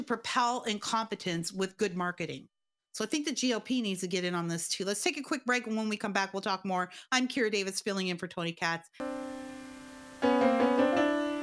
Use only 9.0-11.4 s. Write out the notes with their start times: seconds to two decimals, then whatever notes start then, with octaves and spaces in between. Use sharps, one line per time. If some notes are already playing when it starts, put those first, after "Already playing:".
Already playing: C4 D4
10.22 B3 C#4
10.41 A#3 C4
10.60 B3 C#4
10.78 C4 D4
10.92 F4
10.97 D4 E4